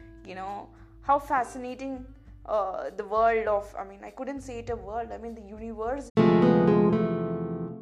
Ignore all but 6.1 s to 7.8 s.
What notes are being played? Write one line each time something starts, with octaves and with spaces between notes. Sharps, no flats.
D2 C3 F3 G#3 A3
B3
G#3
E2 C3 F3 A3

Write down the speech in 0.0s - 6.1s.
you know, how fascinating uh, the world of, I mean, I couldn't say it a world, I mean, the universe